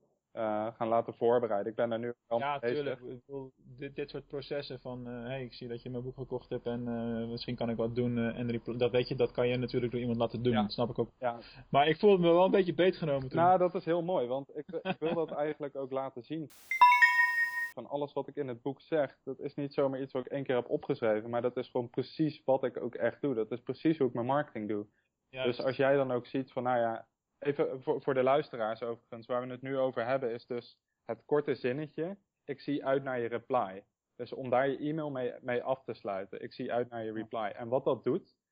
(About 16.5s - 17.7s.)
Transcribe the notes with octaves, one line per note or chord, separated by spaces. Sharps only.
C7
B5
C#7
A#6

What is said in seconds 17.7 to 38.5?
Van alles wat ik in het boek zeg, dat is niet zomaar iets wat ik één keer heb opgeschreven, maar dat is gewoon precies wat ik ook echt doe. Dat is precies hoe ik mijn marketing doe. ja, Dus als jij dan ook ziet van, nou ja, even voor, voor de luisteraars overigens, waar we het nu over hebben, is dus het korte zinnetje. Ik zie uit naar je reply. Dus om daar je e-mail mee, mee af te sluiten. Ik zie uit naar je reply. En wat dat doet,